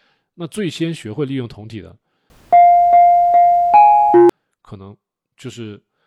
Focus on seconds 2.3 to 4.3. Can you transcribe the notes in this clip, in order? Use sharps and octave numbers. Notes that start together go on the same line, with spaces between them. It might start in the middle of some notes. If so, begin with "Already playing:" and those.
F5
F5
F5
G#5
F4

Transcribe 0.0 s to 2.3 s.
那最先学会利用酮体的，